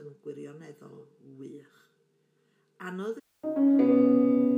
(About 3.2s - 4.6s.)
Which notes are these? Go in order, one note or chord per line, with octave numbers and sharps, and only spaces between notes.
D#4
C#4
B3